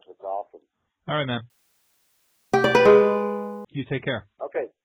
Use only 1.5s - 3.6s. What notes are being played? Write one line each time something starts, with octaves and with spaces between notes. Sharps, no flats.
G4
D5
B4
G#3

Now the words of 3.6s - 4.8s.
You take care. Okay.